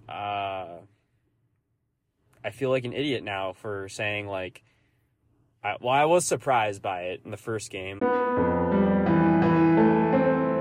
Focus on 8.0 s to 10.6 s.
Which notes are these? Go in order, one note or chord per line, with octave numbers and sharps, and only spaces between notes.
B3
F2
G3
E3
E3
A3
C4